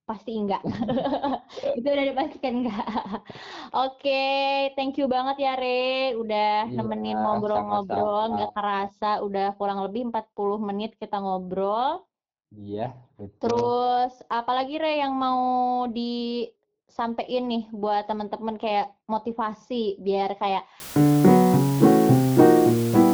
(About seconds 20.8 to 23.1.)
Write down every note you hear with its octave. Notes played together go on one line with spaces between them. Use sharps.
D3
F#3 B3
C#3
E3 A3 C#4 F#4
C3
F3 A#3 D#4 F#4
A#2
G3 B3 E4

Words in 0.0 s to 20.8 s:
Pasti enggak itu udah dipastikan enggak oke thank you banget ya Re. Udah Iya, nemenin ngobrol-ngobrol nggak kerasa udah kurang lebih 40 menit kita ngobrol. Iya, betul. terus apalagi Re yang mau disampaikan nih buat teman-teman kayak motivasi biar kayak